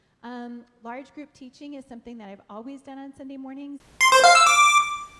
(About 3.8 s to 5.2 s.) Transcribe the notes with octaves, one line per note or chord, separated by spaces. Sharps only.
C6
C5
F5
E6
D6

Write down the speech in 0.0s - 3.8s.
Um, large group teaching is something that I've always done on Sunday mornings.